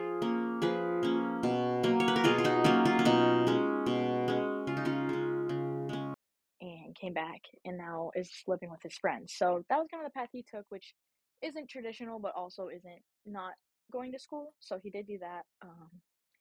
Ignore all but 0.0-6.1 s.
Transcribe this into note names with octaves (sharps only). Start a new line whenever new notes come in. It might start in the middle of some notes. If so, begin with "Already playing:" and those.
Already playing: F3 F4 G#4
A#3 C#4
F3 G#4 B4
A#3 C#4
B2
F#3 A#3
C#5
B4
A#4
B2 F4 G#4
F4
D#4 F#4
F#3 A#3 C#4 F4
C#4 F4
C#4
B2 D#4
G#3 C#4
B2
G#3 C#4
C#3 F4
D#4
C#4 F4
G#3 C#4
C#3
G#3 C#4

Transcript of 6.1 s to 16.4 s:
and came back and now is living with his friends. So that was kind of the path he took, which isn't traditional, but also isn't not going to school. So he did do that um,